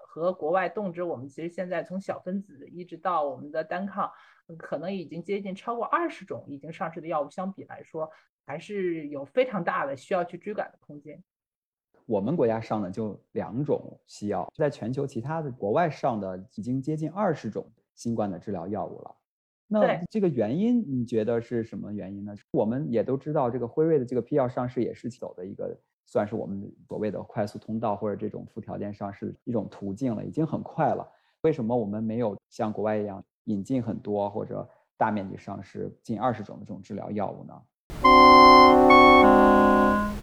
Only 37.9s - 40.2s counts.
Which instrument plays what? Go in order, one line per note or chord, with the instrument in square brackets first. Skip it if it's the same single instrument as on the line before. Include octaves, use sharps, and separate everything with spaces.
[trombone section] C4 D4 F#4 [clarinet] C6
[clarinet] C#6
G#3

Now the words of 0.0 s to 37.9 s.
和国外动植，我们其实现在从小分子一直到我们的单抗，可能已经接近超过二十种已经上市的药物相比来说，还是有非常大的需要去追赶的空间。我们国家上的就两种西药，在全球其他的国外上的已经接近二十种新冠的治疗药物了。那这个原因你觉得是什么原因呢？我们也都知道，这个辉瑞的这个批药上市也是走的一个算是我们所谓的快速通道或者这种附条件上市一种途径了，已经很快了。为什么我们没有像国外一样引进很多或者大面积上市近二十种的这种治疗药物呢？